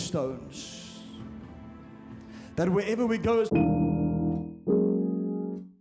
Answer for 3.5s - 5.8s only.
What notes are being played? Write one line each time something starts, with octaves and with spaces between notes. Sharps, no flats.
E1 C2 D#3 D4 F5 D#7
F#3 G#3 A#3 C#4 G#4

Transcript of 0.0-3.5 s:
stones. That wherever we go as